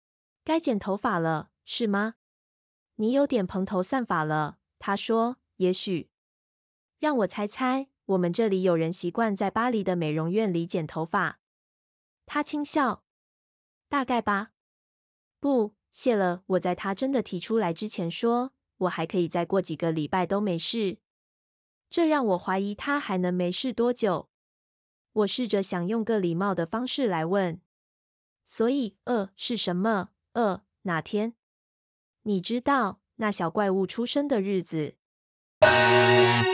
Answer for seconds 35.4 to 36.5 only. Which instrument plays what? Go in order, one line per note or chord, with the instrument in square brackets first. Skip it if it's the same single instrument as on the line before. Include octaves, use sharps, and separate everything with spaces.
[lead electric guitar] A#2 [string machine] F#4 A#5 [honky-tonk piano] D#5 F#6 G6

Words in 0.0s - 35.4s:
该剪头发了，是吗？你有点蓬头散发了。他说：“也许，让我猜猜，我们这里有人习惯在巴黎的美容院里剪头发。”他轻笑：“大概吧。”不，谢了。我在他真的提出来之前说，我还可以再过几个礼拜都没事。这让我怀疑他还能没事多久。我试着想用个礼貌的方式来问：“所以，呃，是什么？呃，哪天？你知道？”那小怪物出生的日子，